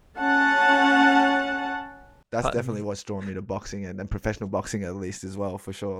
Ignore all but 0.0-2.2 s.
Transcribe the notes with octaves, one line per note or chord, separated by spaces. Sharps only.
C#4 F#5 A5